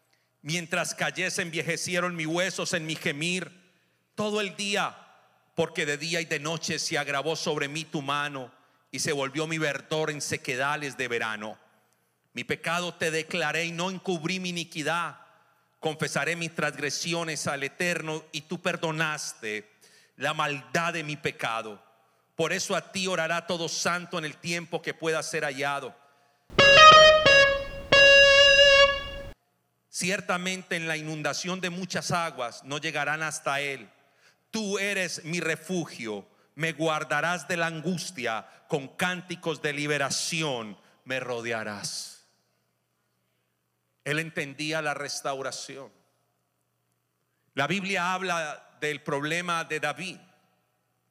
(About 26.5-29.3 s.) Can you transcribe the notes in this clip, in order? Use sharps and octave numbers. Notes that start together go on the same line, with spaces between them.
C#5
D#5
D#5
C#5
C#5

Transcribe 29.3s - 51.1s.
Ciertamente en la inundación de muchas aguas no llegarán hasta él. Tú eres mi refugio, me guardarás de la angustia, con cánticos de liberación me rodearás. Él entendía la restauración. La Biblia habla del problema de David